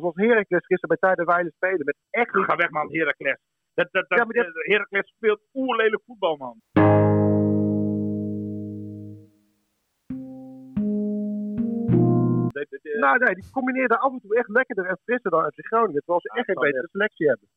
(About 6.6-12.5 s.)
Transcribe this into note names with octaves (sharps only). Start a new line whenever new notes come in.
G#2 D#3 G#4
C4
G#3
A#3
B2 F3 G#3 B3 D#4 F4